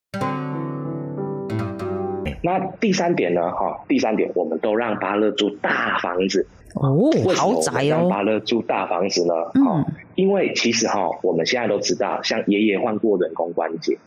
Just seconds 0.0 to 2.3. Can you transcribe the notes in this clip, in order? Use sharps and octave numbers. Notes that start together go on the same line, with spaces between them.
G3
D3 F#3 C4
E3
E3
G3
A2 E4
G2
G2 F#3